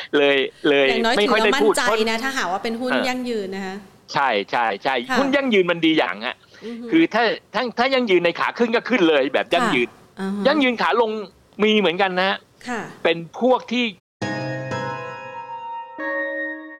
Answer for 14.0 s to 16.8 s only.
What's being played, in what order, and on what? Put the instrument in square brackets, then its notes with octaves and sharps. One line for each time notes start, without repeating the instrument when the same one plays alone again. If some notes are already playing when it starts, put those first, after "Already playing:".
[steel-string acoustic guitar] C3 G#5 [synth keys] D#4 [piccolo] A#6
[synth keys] B4 C5 E6 [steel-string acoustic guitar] G#5 [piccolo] A#5
[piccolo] A#5
[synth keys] D#4 C#5 [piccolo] A#6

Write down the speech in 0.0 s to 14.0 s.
เลยเลยไม่ค่อยได้พูดใจนะถ้าหาว่าเป็นหุ้นยั่งยืนนะคะใช่ใช่ใช่หุ้นยั่งยืนมันดีอย่างฮะคือถ้าถ้าถ้ายั่งยืนในขาขึ้นก็ขึ้นเลย แบบยั่งยืนยั่งยืนขาลงมีเหมือนกันนะฮะเป็นพวกที่